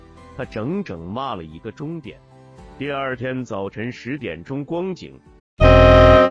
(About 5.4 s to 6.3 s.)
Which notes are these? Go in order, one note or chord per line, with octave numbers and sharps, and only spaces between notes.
E1 F#2 C4 D#5